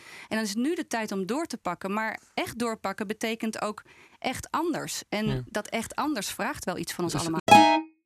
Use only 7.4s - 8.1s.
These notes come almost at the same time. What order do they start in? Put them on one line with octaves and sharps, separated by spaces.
E5 G#5 D#4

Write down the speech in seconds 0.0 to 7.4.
En dan is het nu de tijd om door te pakken. Maar echt doorpakken betekent ook echt anders. En dat echt anders vraagt wel iets van ons allemaal.